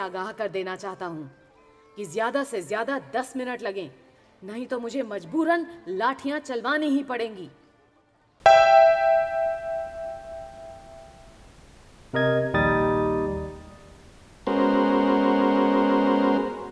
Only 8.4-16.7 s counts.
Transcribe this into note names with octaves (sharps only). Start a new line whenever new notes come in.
E5 G5
C3 A#4 D#5 G#6
A#1 D#2 G3 D#4 D#6 A6
G#3 B3 C#4 F#4 A#4 C5